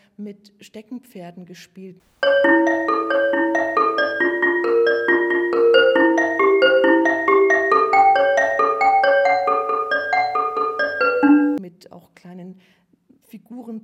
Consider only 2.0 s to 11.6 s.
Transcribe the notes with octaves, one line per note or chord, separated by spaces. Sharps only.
C#5
E4
E5
A4
C#5
E4
E5
A4
D5
F4
F4
A#4
D5
F4
F4
A#4
C5
E4
E5
G4
C5
E4
E5
G4
E5
A4
G5
C#5
E5
A4
G5
C#5
F#5
A4
A4
D5
F#5
A4
A4
D5
B4
D4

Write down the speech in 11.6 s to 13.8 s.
mit auch kleinen Figuren,